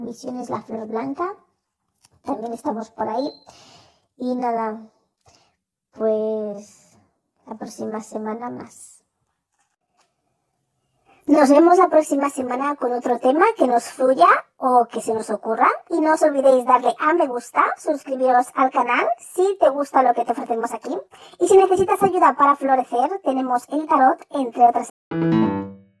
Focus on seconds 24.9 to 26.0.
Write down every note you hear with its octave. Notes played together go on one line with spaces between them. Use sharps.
E3
E3
A2
G2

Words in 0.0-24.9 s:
visiones la flor blanca también estamos por ahí. Y nada, pues la próxima semana más. Nos vemos la próxima semana con otro tema que nos fluya o que se nos ocurra. Y no os olvidéis darle a me gusta, suscribiros al canal si te gusta lo que te ofrecemos aquí. Y si necesitas ayuda para florecer, tenemos el tarot, entre otras